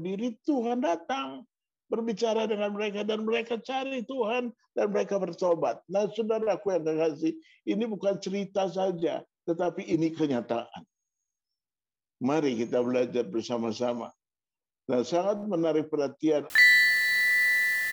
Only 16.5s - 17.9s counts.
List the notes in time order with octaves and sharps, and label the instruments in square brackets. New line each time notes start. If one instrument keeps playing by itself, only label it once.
[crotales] A6 B6